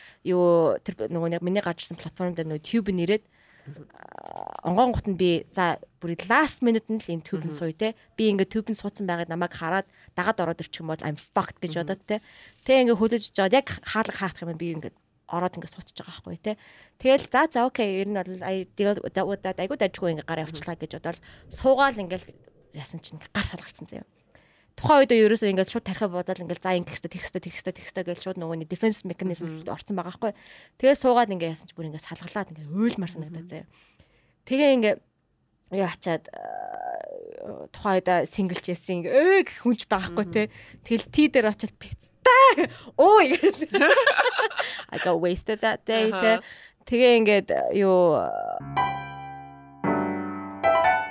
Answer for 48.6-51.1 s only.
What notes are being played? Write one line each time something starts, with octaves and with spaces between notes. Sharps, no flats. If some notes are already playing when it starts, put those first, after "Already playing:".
Already playing: C#2
G5 B5
G2 F#3 A3
E5 G5
B5
F#5 A5